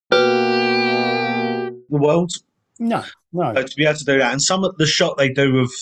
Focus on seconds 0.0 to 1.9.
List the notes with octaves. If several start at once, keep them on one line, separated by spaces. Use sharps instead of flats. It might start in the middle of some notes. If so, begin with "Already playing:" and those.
B2 A#3 F#4 G4 B4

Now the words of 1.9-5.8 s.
the world. No, no. So to be able to do that, and some of the shot they do of